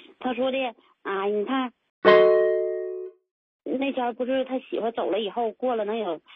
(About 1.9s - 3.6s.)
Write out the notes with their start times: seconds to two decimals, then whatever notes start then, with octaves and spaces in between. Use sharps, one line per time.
2.05 F#4 A4 D#5 C6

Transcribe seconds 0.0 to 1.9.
他说的啊，你看